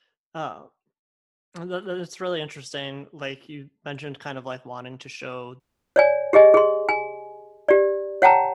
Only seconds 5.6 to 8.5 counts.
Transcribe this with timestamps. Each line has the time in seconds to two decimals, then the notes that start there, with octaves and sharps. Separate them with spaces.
5.96 C#5 D5 G#5
6.33 G4 G#4 D#5 G#5
6.54 G#4 C6
6.89 G#5
7.68 G4 D5
8.22 C#5 F#5 G5 A5 A#5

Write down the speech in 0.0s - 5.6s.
Uh, that's really interesting like you mentioned kind of like wanting to show